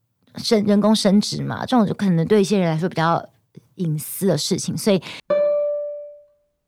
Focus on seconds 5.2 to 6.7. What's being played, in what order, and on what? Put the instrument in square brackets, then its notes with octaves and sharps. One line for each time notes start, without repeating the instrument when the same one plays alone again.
[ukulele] D5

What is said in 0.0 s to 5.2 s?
生人工生殖嘛，这种就可能对一些人来说比较隐私的事情，所以